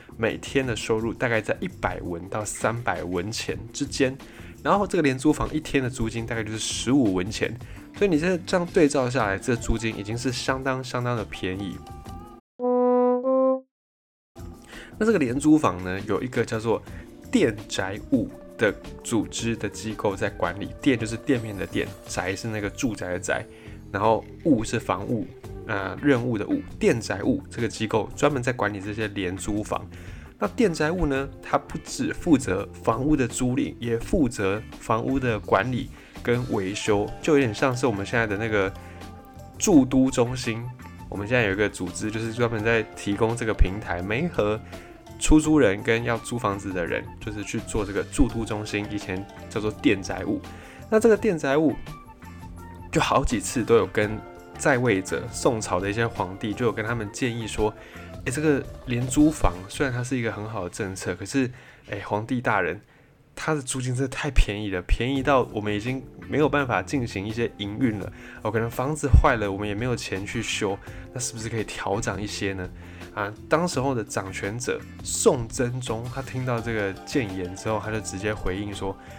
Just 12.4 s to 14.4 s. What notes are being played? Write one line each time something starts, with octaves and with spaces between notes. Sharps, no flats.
B3
C4